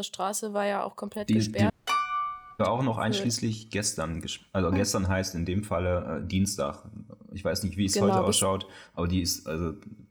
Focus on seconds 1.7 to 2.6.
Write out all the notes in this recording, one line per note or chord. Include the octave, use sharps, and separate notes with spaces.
F#5 D6